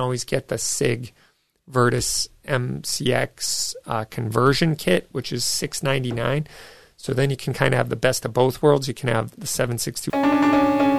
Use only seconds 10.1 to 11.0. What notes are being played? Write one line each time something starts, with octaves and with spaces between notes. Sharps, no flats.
C#4
D4
C#4
D4
C#4
C#4